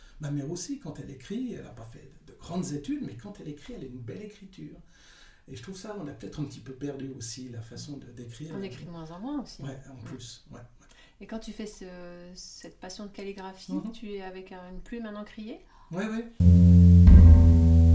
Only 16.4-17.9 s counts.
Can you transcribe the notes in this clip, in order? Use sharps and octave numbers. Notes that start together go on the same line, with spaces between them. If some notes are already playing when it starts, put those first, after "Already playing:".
Already playing: F2
E2